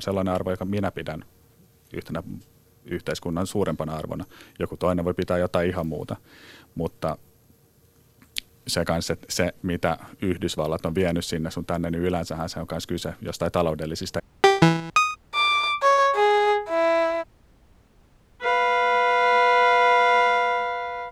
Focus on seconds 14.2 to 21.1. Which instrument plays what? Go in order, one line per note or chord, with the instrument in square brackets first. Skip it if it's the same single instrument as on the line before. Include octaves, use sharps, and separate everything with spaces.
[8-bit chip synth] G4
E3
D#6
[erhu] D6
C#5
G#4
E4
[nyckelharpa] B4 F5